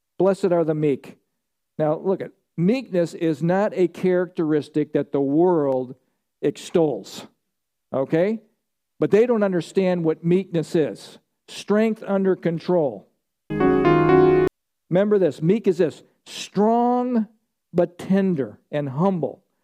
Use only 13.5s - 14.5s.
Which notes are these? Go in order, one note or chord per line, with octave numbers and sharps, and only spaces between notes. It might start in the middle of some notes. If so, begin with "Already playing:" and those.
Already playing: D#3 G#3 G#4
F#2 F#4
D#3 F4
F#2 F#4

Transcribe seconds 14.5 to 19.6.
Remember this meek is this strong but tender and humble,